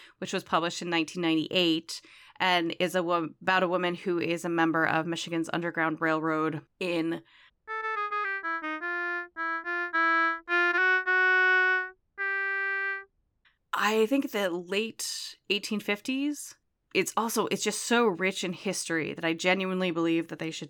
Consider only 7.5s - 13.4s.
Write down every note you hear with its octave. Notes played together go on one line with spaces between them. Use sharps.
A4
A4
G#4
G#4
G4
E4
D#4
F4
E4
F4
E4
F4
F4
F#4
F#4
G4